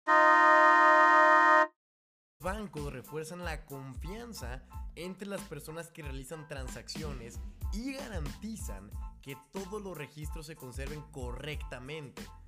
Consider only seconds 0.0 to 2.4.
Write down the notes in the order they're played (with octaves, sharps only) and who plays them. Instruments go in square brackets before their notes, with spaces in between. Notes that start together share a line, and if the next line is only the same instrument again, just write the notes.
[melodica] D#4 F4 D#5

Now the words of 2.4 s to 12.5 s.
bancos refuerzan la confianza entre las personas que realizan transacciones y garantizan que todos los registros se conserven correctamente.